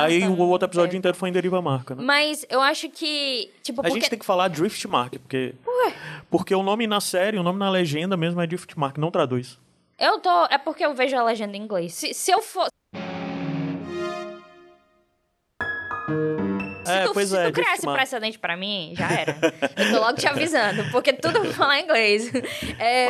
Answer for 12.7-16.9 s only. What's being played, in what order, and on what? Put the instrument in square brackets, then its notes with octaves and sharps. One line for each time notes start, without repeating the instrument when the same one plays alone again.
[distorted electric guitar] F2 C#4 [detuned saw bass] G#3
[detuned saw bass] D#3
[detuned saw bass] G#3 [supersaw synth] F4 D#5
[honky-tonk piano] G#6
D#6
D#3
G2
E7